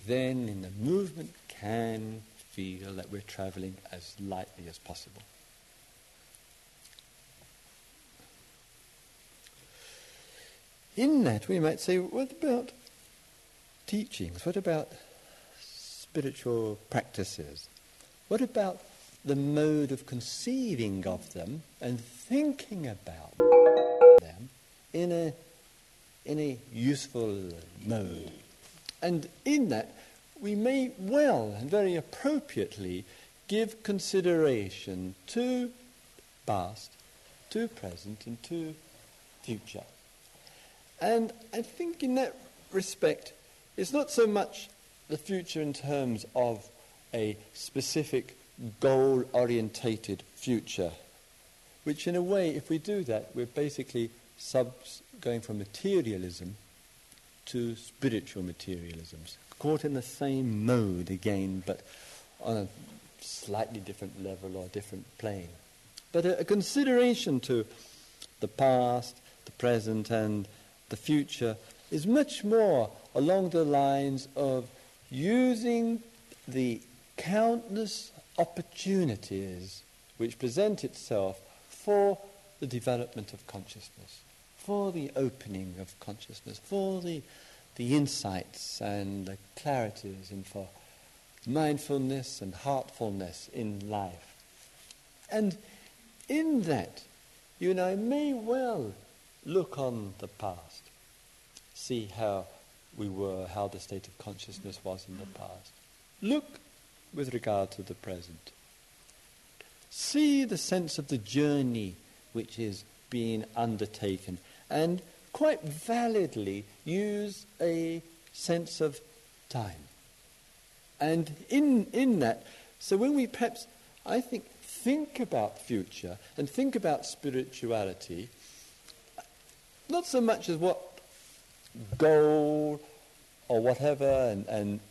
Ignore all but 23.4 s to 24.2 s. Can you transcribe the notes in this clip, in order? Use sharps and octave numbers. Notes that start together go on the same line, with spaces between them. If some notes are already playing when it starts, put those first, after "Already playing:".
Already playing: D#4 F#4 B4
G#5
D#5
F5
B4 G#5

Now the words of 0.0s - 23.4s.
then, in the movement, can feel that we're traveling as lightly as possible. In that, we might say, what about teachings? What about spiritual practices? What about the mode of conceiving of them and thinking about